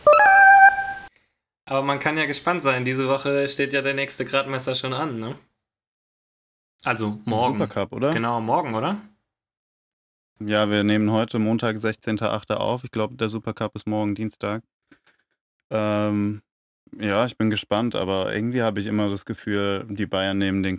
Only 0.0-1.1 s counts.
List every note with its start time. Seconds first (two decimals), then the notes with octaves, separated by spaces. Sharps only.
0.07 D5
0.13 E6
0.19 G#5
0.26 G5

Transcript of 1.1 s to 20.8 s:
Aber man kann ja gespannt sein. Diese Woche steht ja der nächste Gradmesser schon an, ne? Also morgen. Supercup, oder? Genau, morgen, oder? Ja, wir nehmen heute Montag, 16.08. auf. Ich glaube, der Supercup ist morgen Dienstag. Ähm, ja, ich bin gespannt, aber irgendwie habe ich immer das Gefühl, die Bayern nehmen den